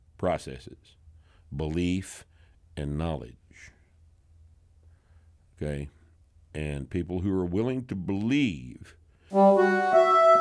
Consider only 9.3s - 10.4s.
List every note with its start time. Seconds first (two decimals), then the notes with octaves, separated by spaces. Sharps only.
9.33 G3
9.57 F#4
9.93 E5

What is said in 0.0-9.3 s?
processes belief and knowledge. Okay? And people who are willing to believe